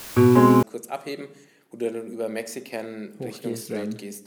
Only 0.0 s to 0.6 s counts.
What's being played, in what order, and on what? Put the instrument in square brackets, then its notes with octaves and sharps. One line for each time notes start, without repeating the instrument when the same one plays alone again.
[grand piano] B2
G#3 C4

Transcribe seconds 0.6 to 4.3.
kurz abheben, du dann über Mexican Richtung Straight gehst.